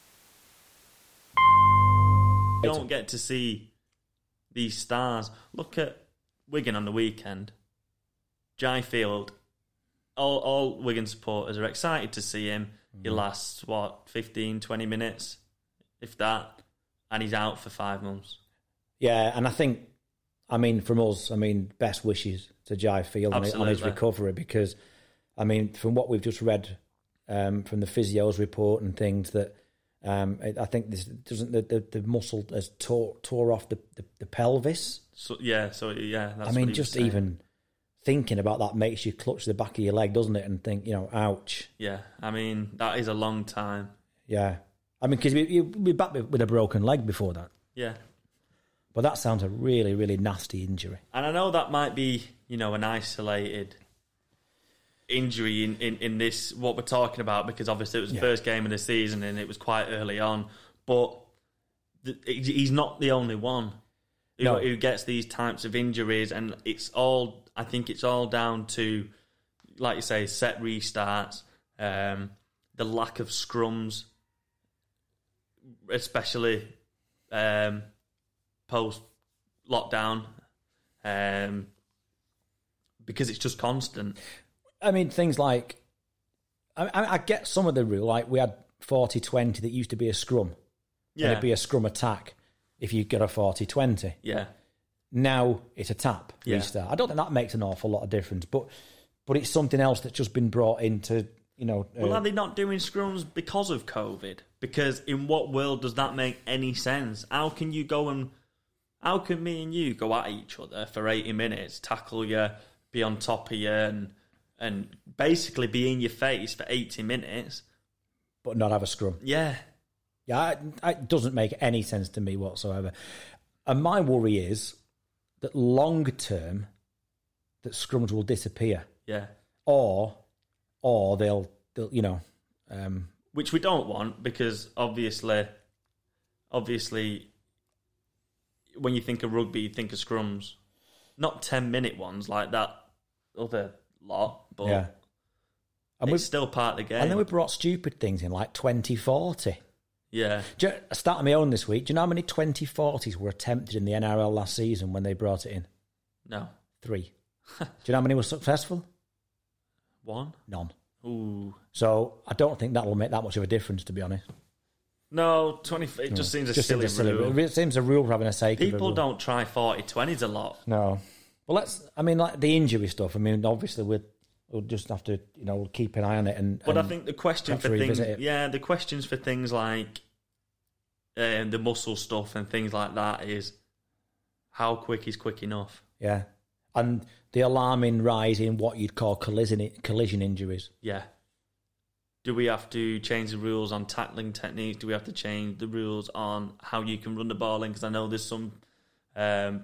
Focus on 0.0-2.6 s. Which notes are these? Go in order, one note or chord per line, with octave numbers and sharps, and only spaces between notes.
G1 C6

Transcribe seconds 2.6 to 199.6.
you don't get to see these stars. Look at Wigan on the weekend. Jai Field. All, all Wigan supporters are excited to see him. He lasts, what, 15, 20 minutes, if that, and he's out for five months. yeah, and I think, I mean, from us, I mean, best wishes to Jai Field on his, on his recovery because, I mean, from what we've just read um, from the physio's report and things that. Um, I I think this doesn't the, the, the muscle has tore tore off the, the, the pelvis. So yeah, so yeah, that's I mean, just even thinking about that makes you clutch the back of your leg, doesn't it? And think, you know, ouch. Yeah, I mean that is a long time. Yeah. I mean, because you, you'd be back with a broken leg before that. Yeah, But that sounds a really, really nasty injury. and I know that might be you know an isolated injury in, in, in this what we're talking about because obviously it was the Yeah. first game of the season and it was quite early on, but the, he's not the only one who, No. who gets these types of injuries, and it's all I think it's all down to like you say set restarts, um, the lack of scrums, especially um, post lockdown, um, because it's just constant. I mean, things like, I, I get some of the rule, like we had 40 20 that used to be a scrum. And Yeah, it'd be a scrum attack if you got a 40 20. yeah, Now it's a tap Yeah. restart. I don't think that makes an awful lot of difference, but but it's something else that's just been brought into, you know. uh, Well, are they not doing scrums because of COVID? Because in what world does that make any sense? How can you go and how can me and you go at each other for eighty minutes, tackle you, be on top of you, and and basically be in your face for eighty minutes? but not have a scrum. Yeah, Yeah, it, it doesn't make any sense to me whatsoever. And my worry is that long term, that scrums will disappear, yeah. or or they'll, they'll you know, um, Which we don't want because obviously, obviously, when you think of rugby, you think of scrums, not ten minute ones like that other lot, but yeah. And it's still part of the game. and then we brought stupid things in like twenty forty. yeah. You, I started my own this week. Do you know how many 2040s were attempted in the NRL last season when they brought it in? No. Three. Do you know how many were successful? One? None. Ooh. So I don't think that will make that much of a difference, to be honest. No, 20. It just seems a Just silly, silly rule. It seems a rule for having a sake People don't try 40 20s a lot. No. Well, let's. I mean, like the injury stuff. I mean, obviously we'll, we'll just have to, you know, keep an eye on it. And, But I think the question for things. it. Yeah, the questions for things like um, the muscle stuff and things like that is how quick is quick enough? yeah, and the alarming rise in what you'd call collision collision injuries. Yeah. Do we have to change the rules on tackling techniques? Do we have to change the rules on how you can run the ball in? Because I know there's some um,